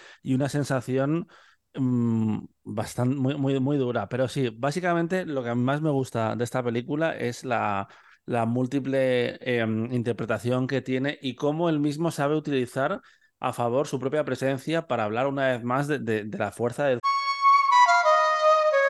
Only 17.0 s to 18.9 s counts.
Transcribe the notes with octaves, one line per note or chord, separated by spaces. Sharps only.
C#6
B5
F5
D#5
C#5